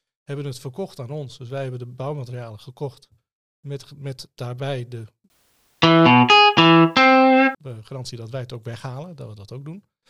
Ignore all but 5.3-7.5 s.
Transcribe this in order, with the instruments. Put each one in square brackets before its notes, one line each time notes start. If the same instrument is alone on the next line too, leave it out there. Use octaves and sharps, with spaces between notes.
[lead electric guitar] E3
B2
G#4
E3
C4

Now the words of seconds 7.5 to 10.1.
garantie dat wij het ook weghalen, dat we dat ook doen.